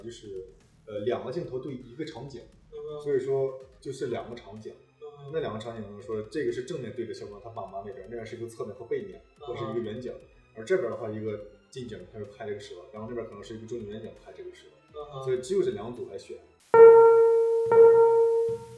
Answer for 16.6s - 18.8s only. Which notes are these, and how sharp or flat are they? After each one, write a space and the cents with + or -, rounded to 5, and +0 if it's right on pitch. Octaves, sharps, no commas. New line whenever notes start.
A#4 -30
A#4 -25